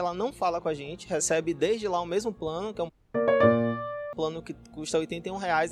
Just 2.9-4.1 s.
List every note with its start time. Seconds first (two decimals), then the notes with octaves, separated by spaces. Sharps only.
3.14 A#3 D5
3.28 C#5
3.40 A#2 D5